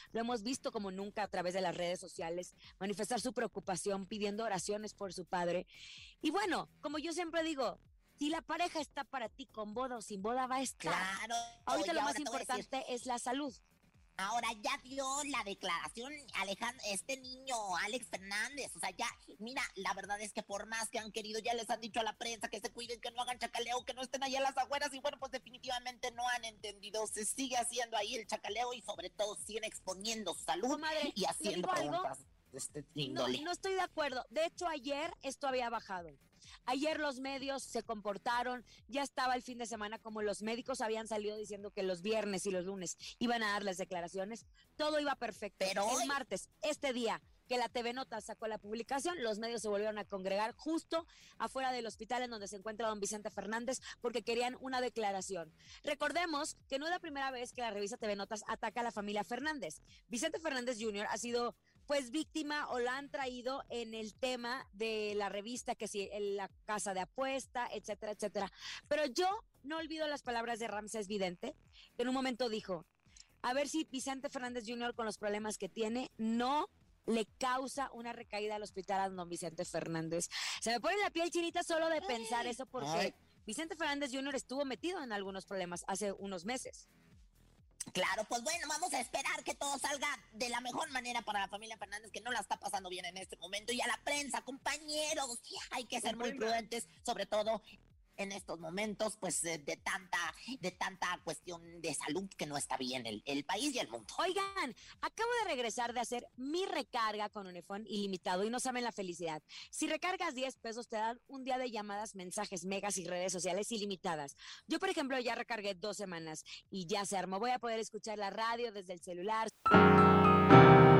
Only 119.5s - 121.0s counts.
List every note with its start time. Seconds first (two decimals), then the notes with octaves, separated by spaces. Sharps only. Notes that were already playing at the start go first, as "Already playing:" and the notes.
119.66 E6
119.71 F#2 D#3 G#3 F6
119.98 E6
120.24 D#6
120.49 E2 C3 D#3 G3 E6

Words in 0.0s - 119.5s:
lo hemos visto como nunca a través de las redes sociales, manifestar su preocupación, pidiendo oraciones por su padre. Y bueno, como yo siempre digo, si la pareja está para ti con boda o sin boda, va a estar. Claro. Ahorita lo más importante es la salud. Ahora ya dio la declaración Alejandro, este niño, Alex Fernández. O sea, ya, mira, la verdad es que por más que han querido, ya les han dicho a la prensa que se cuiden, que no hagan chacaleo, que no estén allá a las afueras. Y bueno, pues definitivamente no han entendido. Se sigue haciendo ahí el chacaleo y sobre todo siguen exponiendo su salud Comadre, y ¿le haciendo algo? Este No, no estoy de acuerdo. De hecho, ayer esto había bajado. Ayer los medios se comportaron, ya estaba el fin de semana como los médicos habían salido diciendo que los viernes y los lunes iban a dar las declaraciones, todo iba perfecto. Pero el hoy- martes, este día que la TV Nota sacó la publicación, los medios se volvieron a congregar justo afuera del hospital en donde se encuentra don Vicente Fernández porque querían una declaración. Recordemos que no es la primera vez que la revista TV Notas ataca a la familia Fernández. Vicente Fernández Jr. ha sido pues víctima o la han traído en el tema de la revista, que si en la casa de apuesta, etcétera, etcétera. Pero yo no olvido las palabras de Ramsés Vidente, que en un momento dijo, a ver si Vicente Fernández Jr. con los problemas que tiene no le causa una recaída al hospital a don Vicente Fernández. Se me pone la piel chinita solo de pensar eso porque. Vicente Fernández Jr. estuvo metido en algunos problemas hace unos meses. Claro, pues bueno, vamos a esperar que todo salga de la mejor manera para la familia Fernández, que no la está pasando bien en este momento. Y a la prensa, compañeros, hay que ser muy prudentes, sobre todo en estos momentos, pues eh, de tanta, de tanta cuestión de salud que no está bien el, el país y el mundo. Oigan, acabo de regresar de hacer mi recarga con Unifón ilimitado y no saben la felicidad. Si recargas 10 pesos te dan un día de llamadas, mensajes, megas y redes sociales ilimitadas. Yo, por ejemplo, ya recargué dos semanas y ya se armó. Voy a poder escuchar la radio desde el celular,